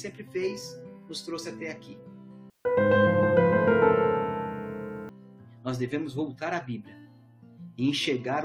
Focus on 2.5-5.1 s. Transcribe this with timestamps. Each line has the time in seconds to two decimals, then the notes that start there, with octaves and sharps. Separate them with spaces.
2.65 B4
2.77 G#2 C5
2.91 G#2 C5
3.06 F3 C5
3.22 F3 C5
3.37 F3 B4
3.52 A3 C5
3.67 A3 A#4
3.82 C#4 A4